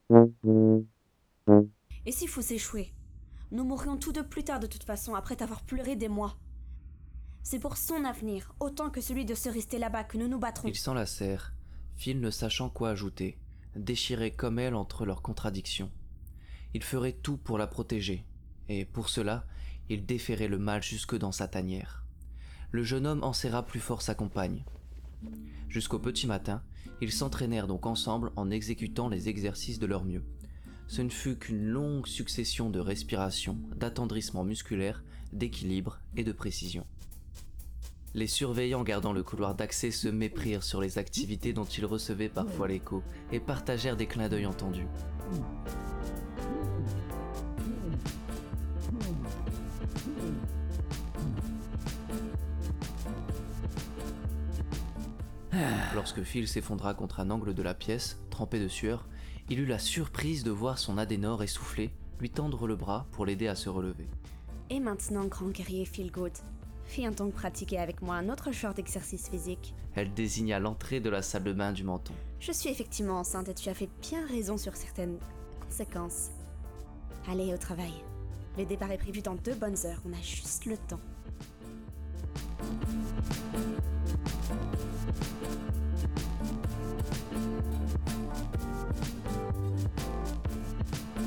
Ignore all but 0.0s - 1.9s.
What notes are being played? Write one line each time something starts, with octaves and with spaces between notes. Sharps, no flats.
A#2
A2
G#2